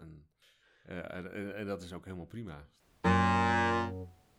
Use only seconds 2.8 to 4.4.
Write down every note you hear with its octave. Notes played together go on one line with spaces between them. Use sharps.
F#2 A#2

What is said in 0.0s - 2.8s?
En, en, en, en dat is ook helemaal prima.